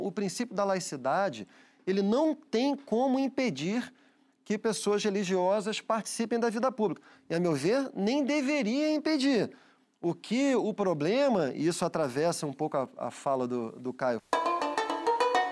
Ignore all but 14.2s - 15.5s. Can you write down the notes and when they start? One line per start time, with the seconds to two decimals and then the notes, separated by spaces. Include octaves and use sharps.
14.33 E4
14.46 F4
14.62 D4
14.78 A4
14.90 E4
15.07 A#4
15.20 B4
15.35 F#4